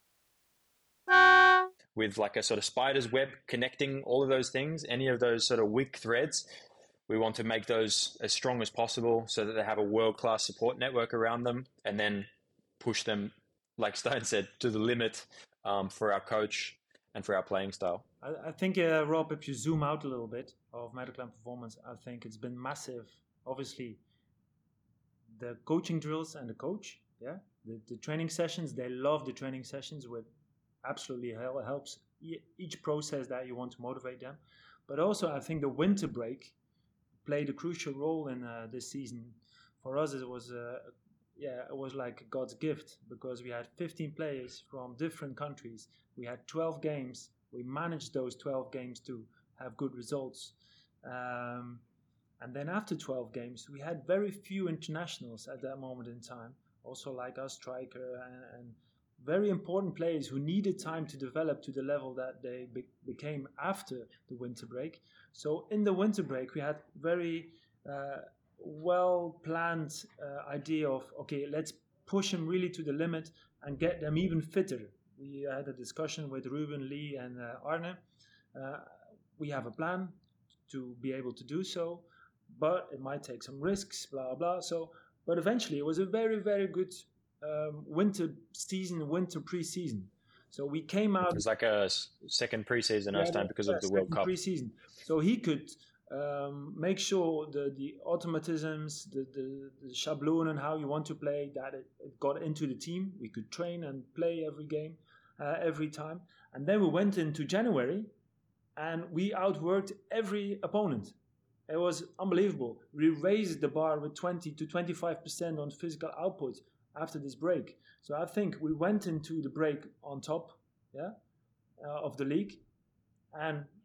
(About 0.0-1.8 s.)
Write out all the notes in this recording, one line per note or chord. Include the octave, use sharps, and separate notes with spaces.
F#4 G5